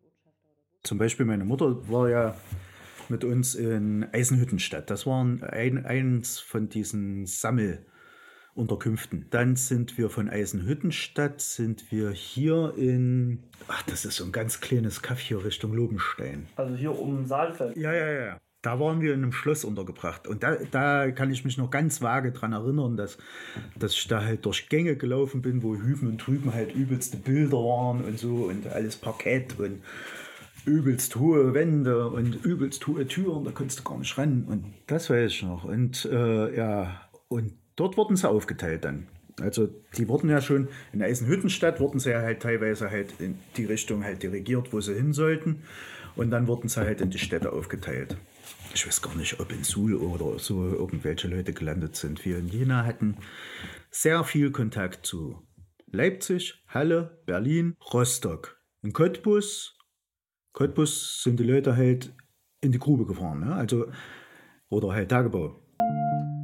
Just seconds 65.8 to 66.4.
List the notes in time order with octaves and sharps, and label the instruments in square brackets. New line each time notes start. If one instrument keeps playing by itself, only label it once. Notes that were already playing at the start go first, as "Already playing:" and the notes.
Already playing: [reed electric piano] A3 [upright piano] F5
[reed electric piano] D3
D3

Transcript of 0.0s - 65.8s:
Zum Beispiel meine Mutter war ja mit uns in Eisenhüttenstadt. Das war ein, eins von diesen Sammelunterkünften. Dann sind wir von Eisenhüttenstadt, sind wir hier in, ach, das ist so ein ganz kleines Kaff hier Richtung Lobenstein. Also hier um Saalfeld. Ja, ja, ja. Da waren wir in einem Schloss untergebracht. Und da, da kann ich mich noch ganz vage dran erinnern, dass, dass ich da halt durch Gänge gelaufen bin, wo hüben und drüben halt übelste Bilder waren und so und alles Parkett und übelst hohe Wände und übelst hohe Türen, da konntest du gar nicht rennen. Und das weiß ich noch. Und äh, ja, und dort wurden sie aufgeteilt dann. Also die wurden ja schon in Eisenhüttenstadt wurden sie ja halt teilweise halt in die Richtung halt dirigiert, wo sie hin sollten. Und dann wurden sie halt in die Städte aufgeteilt. Ich weiß gar nicht, ob in Suhl oder so irgendwelche Leute gelandet sind. Wir in Jena hatten sehr viel Kontakt zu Leipzig, Halle, Berlin, Rostock. In Cottbus Cottbus sind die Leute halt in die Grube gefahren, ne? also, oder halt Tagebau.